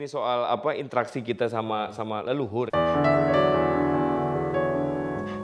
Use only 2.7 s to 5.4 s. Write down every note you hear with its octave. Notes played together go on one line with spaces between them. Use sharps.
E2 D5
D3
E5
E2
C#5
F#3 D5
E2
D3
E2
D3
E2
E2 C#5
D3
F#3
G#2